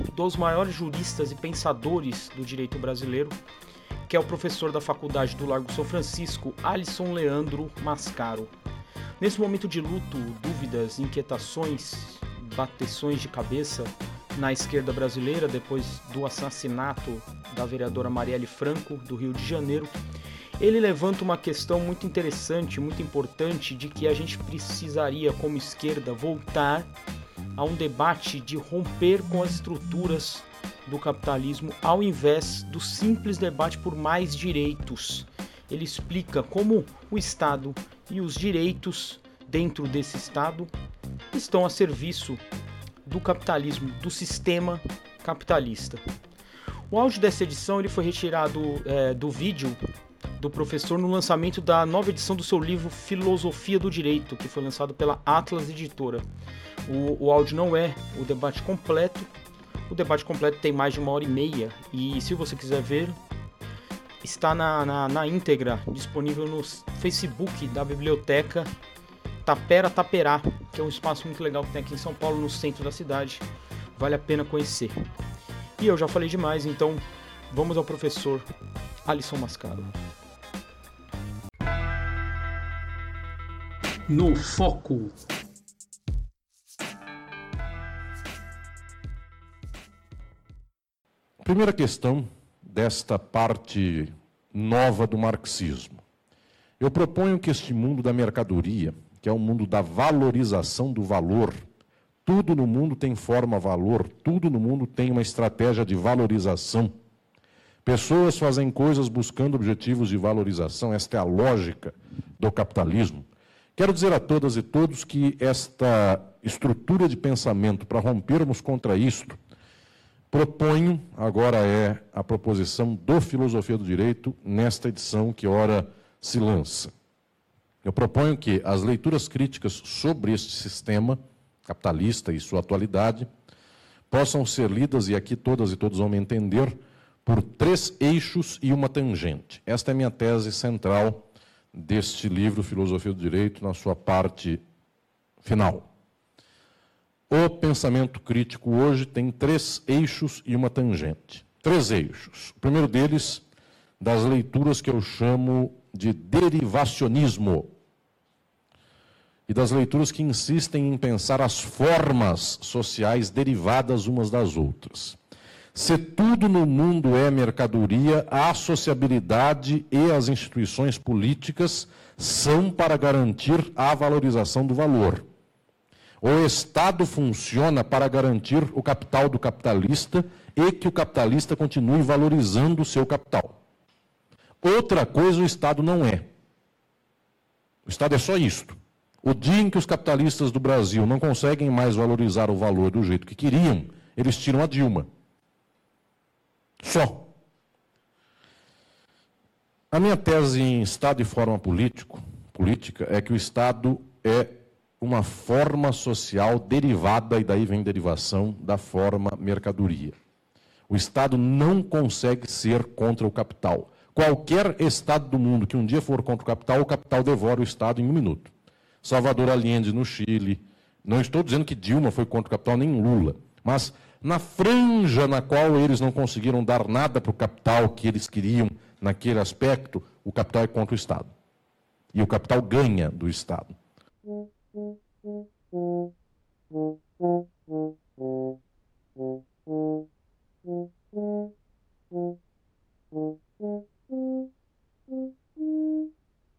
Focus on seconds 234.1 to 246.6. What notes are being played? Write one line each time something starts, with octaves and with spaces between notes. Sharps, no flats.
G#3
G#3
G#3
F3
D#3
F3
D#3
C3
C3
D#3
F3
G#3
F3
D#3
G#3
C4
C4
D#4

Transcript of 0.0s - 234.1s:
dos maiores juristas e pensadores do direito brasileiro, que é o professor da Faculdade do Largo São Francisco, Alisson Leandro Mascaro. Nesse momento de luto, dúvidas, inquietações, bateções de cabeça na esquerda brasileira depois do assassinato da vereadora Marielle Franco, do Rio de Janeiro, ele levanta uma questão muito interessante, muito importante, de que a gente precisaria, como esquerda, voltar a um debate de romper com as estruturas do capitalismo ao invés do simples debate por mais direitos. Ele explica como o Estado e os direitos dentro desse Estado estão a serviço do capitalismo, do sistema capitalista. O áudio dessa edição ele foi retirado é, do vídeo do professor no lançamento da nova edição do seu livro Filosofia do Direito, que foi lançado pela Atlas Editora. O, o áudio não é o debate completo, o debate completo tem mais de uma hora e meia, e se você quiser ver, está na, na, na íntegra, disponível no Facebook da biblioteca Tapera Taperá, que é um espaço muito legal que tem aqui em São Paulo, no centro da cidade. Vale a pena conhecer. E eu já falei demais, então vamos ao professor Alisson Mascaro. No foco. Primeira questão desta parte nova do marxismo. Eu proponho que este mundo da mercadoria, que é o mundo da valorização do valor, tudo no mundo tem forma valor, tudo no mundo tem uma estratégia de valorização. Pessoas fazem coisas buscando objetivos de valorização, esta é a lógica do capitalismo. Quero dizer a todas e todos que esta estrutura de pensamento, para rompermos contra isto, proponho, agora é a proposição do Filosofia do Direito, nesta edição que ora se lança. Eu proponho que as leituras críticas sobre este sistema capitalista e sua atualidade possam ser lidas, e aqui todas e todos vão me entender, por três eixos e uma tangente. Esta é a minha tese central deste livro, Filosofia do Direito, na sua parte final. O pensamento crítico hoje tem três eixos e uma tangente. Três eixos. O primeiro deles, das leituras que eu chamo de derivacionismo. E das leituras que insistem em pensar as formas sociais derivadas umas das outras. Se tudo no mundo é mercadoria, a sociabilidade e as instituições políticas são para garantir a valorização do valor. O Estado funciona para garantir o capital do capitalista e que o capitalista continue valorizando o seu capital. Outra coisa o Estado não é. O Estado é só isto. O dia em que os capitalistas do Brasil não conseguem mais valorizar o valor do jeito que queriam, eles tiram a Dilma. Só. A minha tese em Estado e forma político, política é que o Estado é uma forma social derivada, e daí vem derivação, da forma mercadoria. O Estado não consegue ser contra o capital. Qualquer Estado do mundo que um dia for contra o capital, o capital devora o Estado em um minuto. Salvador Allende no Chile. Não estou dizendo que Dilma foi contra o capital, nem Lula. Mas na franja na qual eles não conseguiram dar nada para o capital que eles queriam naquele aspecto, o capital é contra o Estado. E o capital ganha do Estado.